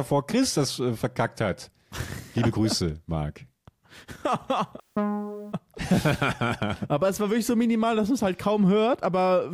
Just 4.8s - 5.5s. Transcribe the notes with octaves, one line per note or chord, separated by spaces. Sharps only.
G#3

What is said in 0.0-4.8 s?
vor Chris das äh, verkackt hat. Liebe Grüße, Marc.